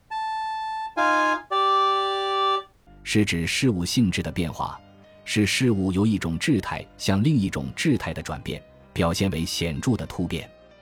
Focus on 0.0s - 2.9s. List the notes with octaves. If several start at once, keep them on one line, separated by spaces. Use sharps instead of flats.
A5
D#4 F4 F5 G#5
G4 D5